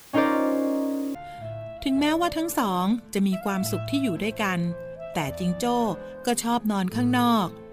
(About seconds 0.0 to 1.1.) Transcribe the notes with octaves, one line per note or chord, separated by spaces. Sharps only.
C#4 D#4 F4 A#4 C5 D5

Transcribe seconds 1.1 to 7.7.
ถึงแม้ว่าทั้งสองจะมีความสุขที่อยู่ด้วยกันแต่จิงโจ้ก็ชอบนอนข้างนอก